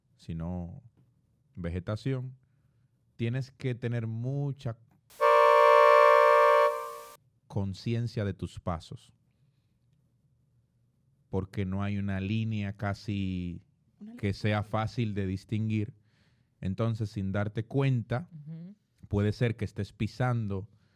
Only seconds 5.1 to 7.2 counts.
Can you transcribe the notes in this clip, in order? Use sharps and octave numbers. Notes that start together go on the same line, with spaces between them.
A#4 C5 D5 C#6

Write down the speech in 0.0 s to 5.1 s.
sino vegetación, tienes que tener mucha